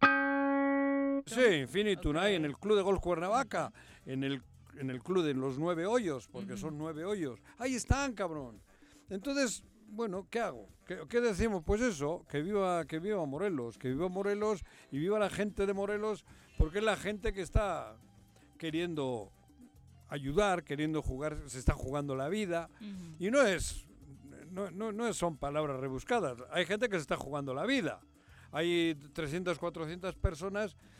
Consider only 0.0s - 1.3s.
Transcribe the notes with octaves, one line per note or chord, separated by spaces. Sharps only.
C#4 D#6 G6